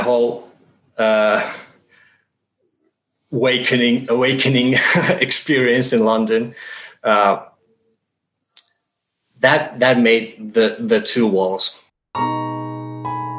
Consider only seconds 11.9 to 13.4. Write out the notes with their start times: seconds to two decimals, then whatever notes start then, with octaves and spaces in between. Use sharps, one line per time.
12.15 B2 G#3 B3 D#4 A#5 C#6
13.05 G#5 B5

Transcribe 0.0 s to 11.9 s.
whole uh, awakening awakening experience in London uh, that that made the the two walls